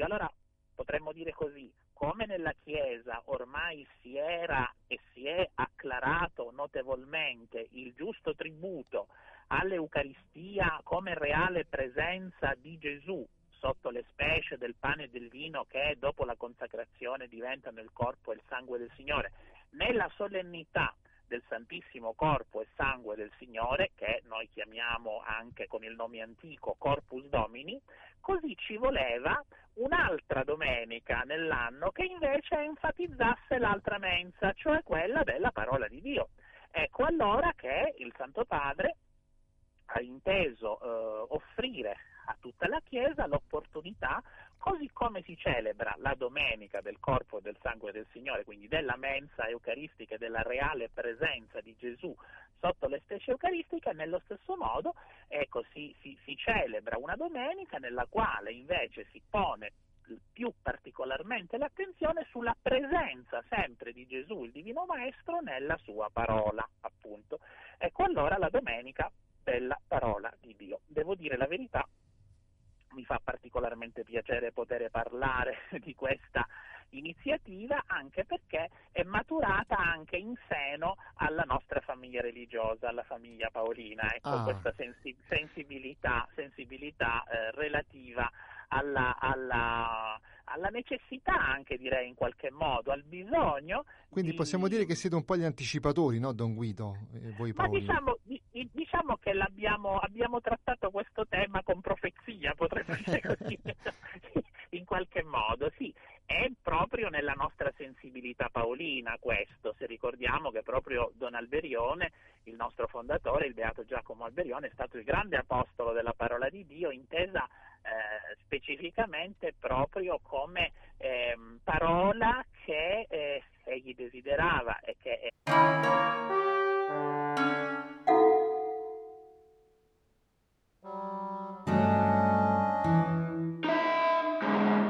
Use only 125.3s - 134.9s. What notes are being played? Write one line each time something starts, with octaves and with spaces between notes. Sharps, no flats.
D#3 A#3 C#4 E4
A#3 C#5
G4
D3
C#4
E4 F#4 A4 F5 F#5
F#3 G3
G2 F#3 A3 C#4 D4 D#5
E3
D#4 E5
G#2 D3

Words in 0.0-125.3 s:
Allora potremmo dire così, come nella Chiesa ormai si era e si è acclarato notevolmente il giusto tributo all'Eucaristia come reale presenza di Gesù sotto le specie del pane e del vino che dopo la consacrazione diventano il corpo e il sangue del Signore, nella solennità del Santissimo Corpo e Sangue del Signore, che noi chiamiamo anche con il nome antico Corpus Domini, così ci voleva un'altra domenica nell'anno che invece enfatizzasse l'altra mensa, cioè quella della parola di Dio. Ecco allora che il Santo Padre ha inteso eh, offrire a tutta la Chiesa l'opportunità, così come si celebra la domenica del corpo e del sangue del Signore, quindi della mensa eucaristica e della reale presenza di Gesù sotto le specie eucaristiche, nello stesso modo ecco, si, si, si celebra una domenica nella quale invece si pone più particolarmente l'attenzione sulla presenza sempre di Gesù, il Divino Maestro, nella sua parola, appunto. Ecco allora la domenica della parola di Dio. Devo dire la verità, mi fa particolarmente piacere poter parlare di questa iniziativa anche perché è maturata anche in seno alla nostra famiglia religiosa, alla famiglia paolina, ecco ah. questa sensi- sensibilità, sensibilità eh, relativa alla, alla, alla, necessità anche direi in qualche modo, al bisogno. Quindi di... possiamo dire che siete un po' gli anticipatori, no Don Guido? E voi Ma diciamo, diciamo, che abbiamo trattato questo tema con profezia, potremmo dire così, in qualche modo, sì. È proprio nella nostra sensibilità paolina questo, se ricordiamo che proprio Don Alberione, il nostro fondatore, il beato Giacomo Alberione, è stato il grande apostolo della parola di Dio, intesa eh, specificamente proprio come eh, parola che eh, egli desiderava e che è